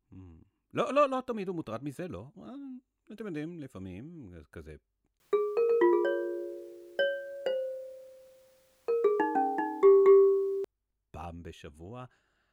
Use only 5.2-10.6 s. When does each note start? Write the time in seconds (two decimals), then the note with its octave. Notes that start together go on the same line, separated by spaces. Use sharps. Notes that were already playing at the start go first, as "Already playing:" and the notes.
5.33 G#4
5.57 A#4
5.69 A#4
5.81 F4
5.93 G#4
6.05 C#5
6.99 C#5
7.46 C5
8.88 A#4
9.04 G#4
9.20 D#4
9.35 C#4
9.58 D#4
9.83 G4
10.06 G4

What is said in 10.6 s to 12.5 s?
פעם בשבוע.